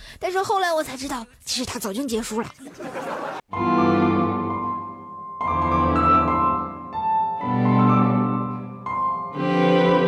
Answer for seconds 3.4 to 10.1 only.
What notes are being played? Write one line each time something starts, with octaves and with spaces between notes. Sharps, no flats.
G2 E3 B3 F4 A4 C6
D6
D6
C6
C6
E2 D3 F3 B3 E4 D6
C6
D6
E6
D6
C6
A5
B2 G3 B3 D4 A4 B5
C6
E6
D6
C6
D3 F3 C4 G4 B4
B5